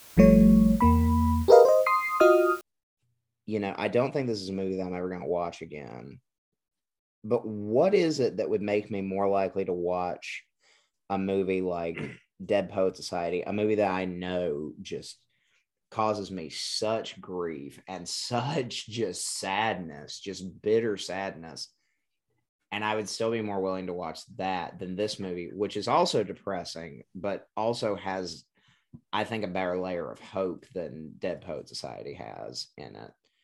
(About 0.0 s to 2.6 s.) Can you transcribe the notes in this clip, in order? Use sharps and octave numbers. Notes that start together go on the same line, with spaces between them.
G#1 F3 G3 A3 C#5
E2 A#3 B5
G4 G#4 A#4 B4 D#5 F5
C5 D#5
C6 D#6 C7
F4 F#4 D#5 D#6 F6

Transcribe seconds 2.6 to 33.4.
you know, I don't think this is a movie that I'm ever going to watch again. But what is it that would make me more likely to watch a movie like Dead Poet Society, a movie that I know just causes me such grief and such just sadness, just bitter sadness. And I would still be more willing to watch that than this movie, which is also depressing, but also has, I think, a better layer of hope than Dead Poet Society has in it.